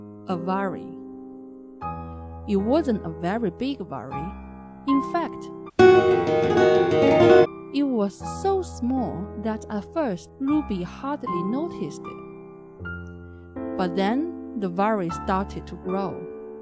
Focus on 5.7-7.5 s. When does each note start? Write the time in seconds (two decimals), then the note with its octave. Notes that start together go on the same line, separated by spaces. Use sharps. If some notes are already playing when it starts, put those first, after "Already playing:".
5.79 F2 F#4
5.95 D#3
6.11 F2
6.27 D#3
6.42 F2 F#4
6.50 G#4
6.57 D#3 F#4
6.75 F2
6.91 D#3
7.02 C#4
7.07 F2 D#4
7.20 D#3 F4
7.30 F#4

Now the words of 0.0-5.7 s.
a worry. It wasn't a very big worry. In fact,